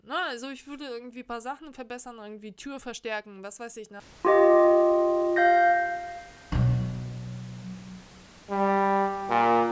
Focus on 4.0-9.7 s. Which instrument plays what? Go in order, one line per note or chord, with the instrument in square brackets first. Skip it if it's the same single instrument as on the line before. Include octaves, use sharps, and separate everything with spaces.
[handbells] F4 G4 D#5
F5 G6 A#6
[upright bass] B2 F#3
[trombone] G3
A#2